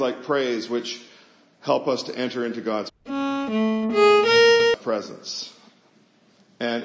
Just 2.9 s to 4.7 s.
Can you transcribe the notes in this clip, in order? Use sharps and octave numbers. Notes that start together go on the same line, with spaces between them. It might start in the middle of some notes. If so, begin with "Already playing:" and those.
C#4
A3
G#4
A#4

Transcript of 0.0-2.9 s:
like praise which help us to enter into God's